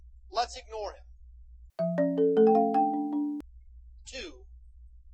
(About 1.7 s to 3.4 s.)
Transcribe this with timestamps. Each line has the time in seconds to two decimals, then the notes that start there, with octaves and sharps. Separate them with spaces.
1.79 F3 E5
1.98 C#4 D5
2.17 C#4 A4
2.37 A3 A4
2.47 G5
2.55 C#4 F5
2.74 D4 G5
2.94 D4
3.13 D4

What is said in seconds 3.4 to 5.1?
Two,